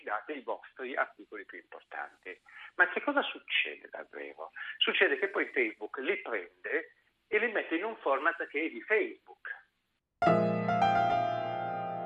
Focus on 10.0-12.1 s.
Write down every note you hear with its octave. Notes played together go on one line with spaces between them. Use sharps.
F5
A#2 F3 G#3 E5
F5
G5
F5
F5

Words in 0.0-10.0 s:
date i vostri articoli più importanti. Ma che cosa succede davvero? Succede che poi Facebook li prende e li mette in un format che è di Facebook.